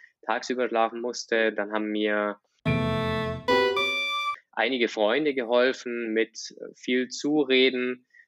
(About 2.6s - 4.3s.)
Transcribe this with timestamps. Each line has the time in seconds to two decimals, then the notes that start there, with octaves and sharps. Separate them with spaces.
2.66 F1 E2 A3 D7
3.48 C4 F#4 G4 B4
3.77 C#5 D6